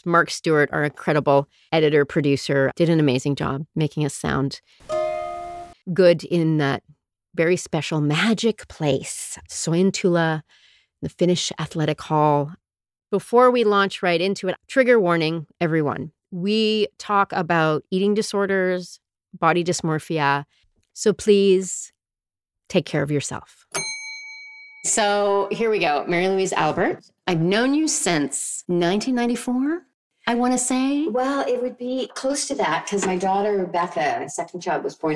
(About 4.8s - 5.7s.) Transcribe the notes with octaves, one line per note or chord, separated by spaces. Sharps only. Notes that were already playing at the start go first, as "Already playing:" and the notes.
F4 D#5